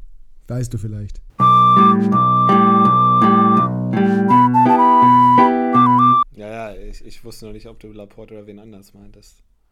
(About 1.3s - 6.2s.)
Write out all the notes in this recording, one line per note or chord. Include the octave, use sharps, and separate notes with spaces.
B1 D6
A2 G3
B1 D6
A2 G3
B1
A2 G3
B1
A2 G3
B2 B5
A5
B3 E4 G4 A5
B5
B2
B3 E4 G4
B2 D6
B5
D6